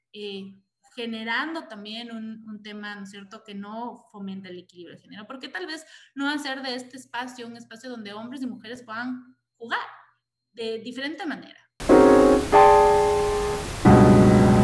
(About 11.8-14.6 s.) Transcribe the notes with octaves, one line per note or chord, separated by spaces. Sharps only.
C4 C#4 D#4 F#4 G#4 A#4
G#4 D5 G5 A5 C6
C#2 G2 B2 F#3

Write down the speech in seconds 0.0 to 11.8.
Eh, generando también un, tema, ¿no es cierto?, que no fomenta el equilibrio de género, porque tal vez no hacer de este espacio un espacio donde hombres y mujeres puedan jugar de diferente manera.